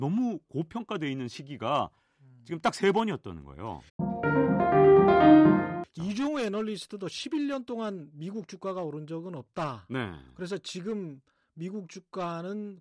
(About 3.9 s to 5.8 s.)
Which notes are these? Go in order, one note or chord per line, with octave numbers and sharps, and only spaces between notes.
F3 A#3
D3 A#4
C4
F3 A#3
F4
D3 G4
G4
F3 A#3 G4
F4
D3 D#4
F3 A#3 F4